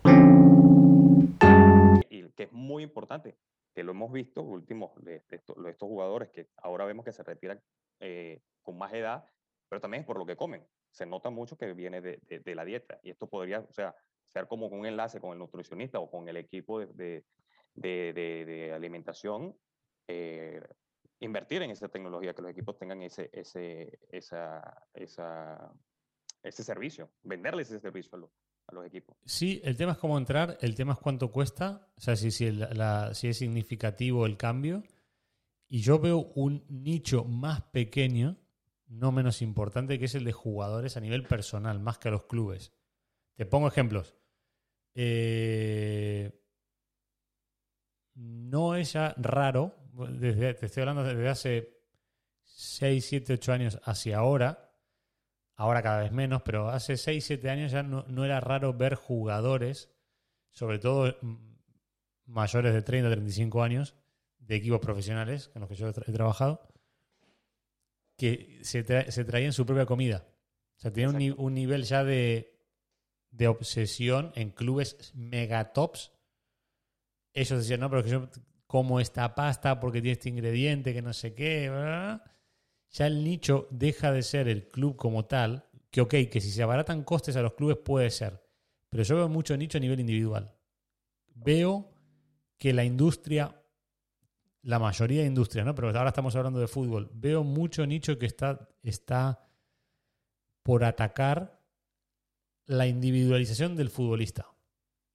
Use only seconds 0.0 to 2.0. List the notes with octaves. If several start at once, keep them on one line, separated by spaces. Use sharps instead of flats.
D3 F3 C4 C#4
F#2 G3 G#3 F#4 G#4 A5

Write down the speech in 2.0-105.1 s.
Y que es muy importante, que lo hemos visto últimos de, estos, jugadores que ahora vemos que se retiran eh, con más edad, pero también es por lo que comen. Se nota mucho que viene de, de, la dieta y esto podría, o sea, ser como un enlace con el nutricionista o con el equipo de, de alimentación eh, invertir en esa tecnología, que los equipos tengan ese, ese, esa, esa, ese servicio, venderles ese servicio a los, equipos. Sí, el tema es cómo entrar, el tema es cuánto cuesta, o sea, si, si, la, si es significativo el cambio. Y yo veo un nicho más pequeño, no menos importante, que es el de jugadores a nivel personal, más que a los clubes. Te pongo ejemplos. Eh, no es ya raro desde, te estoy hablando desde hace 6, 7, 8 años hacia ahora, ahora cada vez menos, pero hace 6, 7 años ya no, era raro ver jugadores, sobre todo mm, mayores de 30, 35 años, de equipos profesionales con los que yo he, trabajado, que se, traían su propia comida. O sea, tenían un, un, nivel ya de, de obsesión en clubes megatops. Ellos decían, no, pero que yo como esta pasta porque tiene este ingrediente que no sé qué, ya el nicho deja de ser el club como tal, que ok, que si se abaratan costes a los clubes puede ser, pero yo veo mucho nicho a nivel individual. Veo que la industria, la mayoría de industrias, ¿no? pero ahora estamos hablando de fútbol, veo mucho nicho que está, está por atacar la individualización del futbolista.